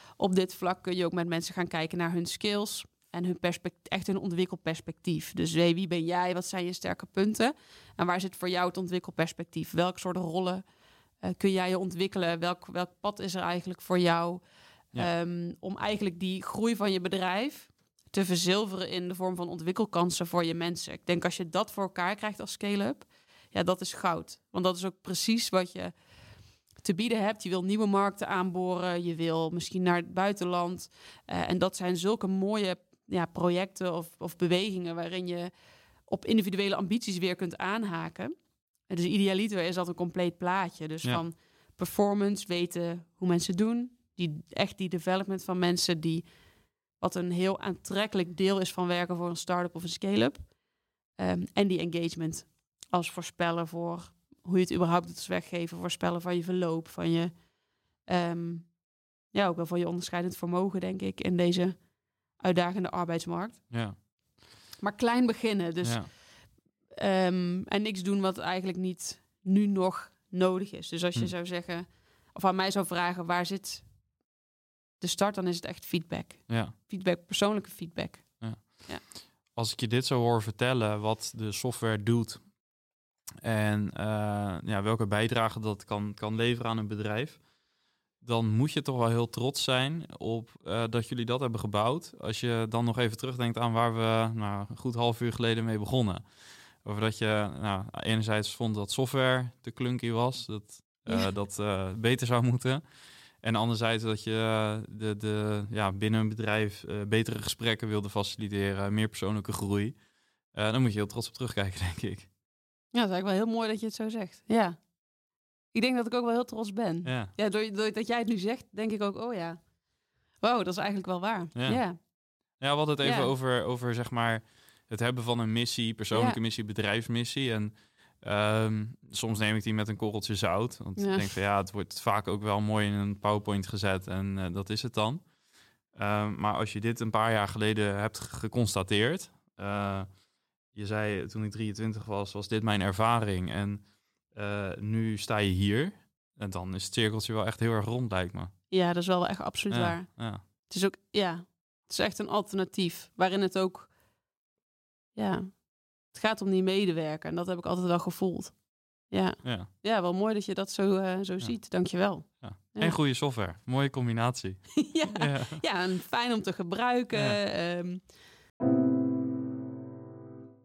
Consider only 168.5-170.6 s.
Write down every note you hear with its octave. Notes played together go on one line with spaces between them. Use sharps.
A2 C3 B3 C4 E4